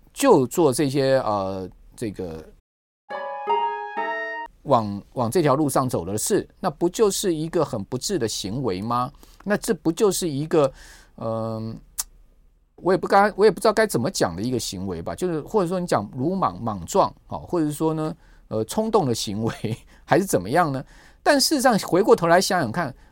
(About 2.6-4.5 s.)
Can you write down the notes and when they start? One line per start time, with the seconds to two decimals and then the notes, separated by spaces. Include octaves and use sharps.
3.10 C#5 D5 G#5 B5
3.47 G#4 A#5
3.97 D#4 A4 E5 A#5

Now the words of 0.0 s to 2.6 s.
就做这些呃这个